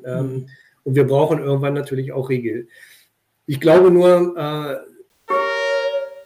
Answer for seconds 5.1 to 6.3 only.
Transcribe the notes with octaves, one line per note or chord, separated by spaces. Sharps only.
G4 A#4 C#5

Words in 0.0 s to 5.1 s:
Ähm, mhm. Und wir brauchen irgendwann natürlich auch Regeln. Ich glaube nur, äh,